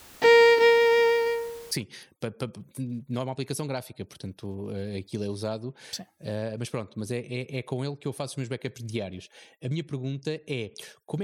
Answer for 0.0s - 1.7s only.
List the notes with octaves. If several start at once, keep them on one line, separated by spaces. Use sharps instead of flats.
A#4
A#4